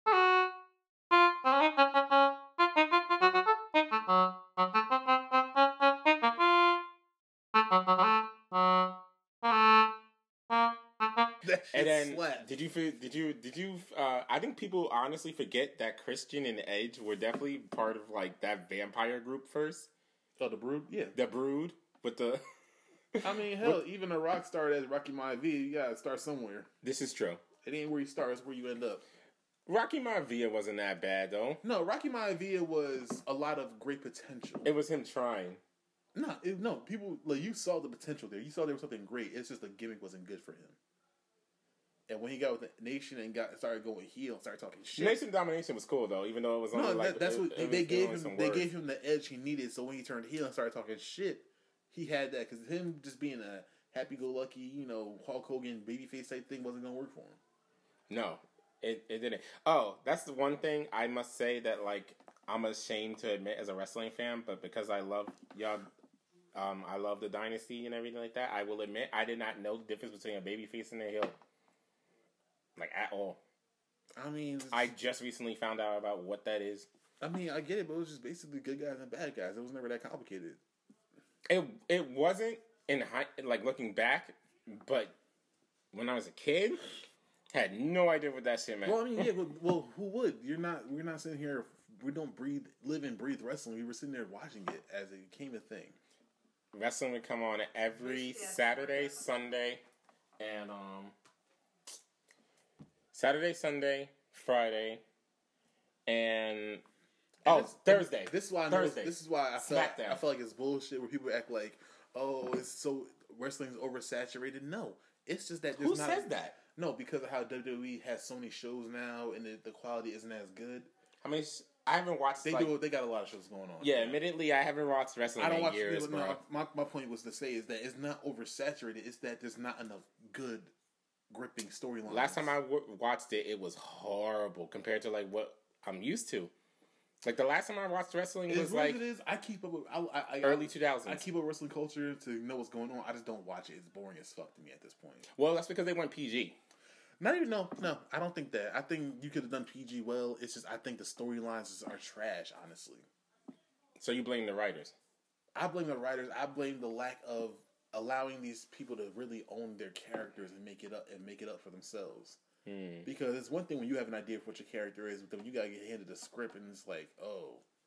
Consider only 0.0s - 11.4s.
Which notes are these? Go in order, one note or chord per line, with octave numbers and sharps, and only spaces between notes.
A4
F#4
F4
C4
C#4
D#4
C#4
C#4
C#4
F4
D#4
F4
F4
F#4
F#4
A4
D#4
A3
F#3
F#3
A3
C4
C4
C4
C#4
C#4
D#4
A#3
F4
A3
F#3
F#3
F#3
A3
F#3
A#3
A3
A#3
A3
A#3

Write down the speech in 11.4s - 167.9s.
That shit and then slapped. did you did you did you? Uh, I think people honestly forget that Christian and Edge were definitely part of like that vampire group first, Oh, the Brood, yeah. the Brood with the. I mean, hell, even a rock star as Rocky Maivia, you gotta start somewhere. this is true. It ain't where you start; it's where you end up. Rocky Maivia wasn't that bad though. No, Rocky Maivia was a lot of great potential. It was him trying. no, it, no, people like you saw the potential there. You saw there was something great. It's just the gimmick wasn't good for him. And when he got with the Nation and got started going heel, started talking shit. Nation domination was cool though, even though it was only no, like that, that's it- what it they gave him. They words. gave him the edge he needed. So when he turned heel and started talking shit, he had that because him just being a happy-go-lucky, you know, Hulk Hogan babyface type thing wasn't gonna work for him. No, it it didn't. Oh, that's the one thing I must say that like I'm ashamed to admit as a wrestling fan, but because I love y'all, um, I love the dynasty and everything like that. I will admit I did not know the difference between a babyface and a heel, like at all. I mean, I just recently found out about what that is. I mean, I get it, but it was just basically good guys and bad guys. It was never that complicated. It it wasn't in high, like looking back, but when I was a kid, had no idea what that shit meant. Well, I mean, yeah, but, well, who would? You're not. We're not sitting here. We don't breathe, live and breathe wrestling. We were sitting there watching it as it became a thing. wrestling would come on every Saturday, Sunday, and um Saturday, Sunday, Friday, and oh this- Thursday. This is why I know, Thursday. This is why I felt SmackDown. I feel like it's bullshit where people act like, oh, it's so wrestling's oversaturated. No, it's just that there's Who not. says that? No, because of how WWE has so many shows now, and the, the quality isn't as good. I mean, sh- I haven't watched. They like, do. They got a lot of shows going on. Yeah, admittedly, I haven't watched wrestling I don't in watch. years, no, my my point was to say is that it's not oversaturated. It's that there's not enough good, gripping storylines. Last time I w- watched it, it was horrible compared to like what I'm used to. Like the last time I watched wrestling As was like it is, I keep up with I, I, I, early 2000s. I keep up wrestling culture to know what's going on. I just don't watch it. It's boring as fuck to me at this point. well, that's because they went PG. Not even no, no. I don't think that. I think you could have done PG well. It's just I think the storylines are trash. Honestly, So you blame the writers. I blame the writers. I blame the lack of allowing these people to really own their characters and make it up and make it up for themselves. Mm. Because it's one thing when you have an idea of what your character is, but then when you gotta get handed a script and it's like, oh,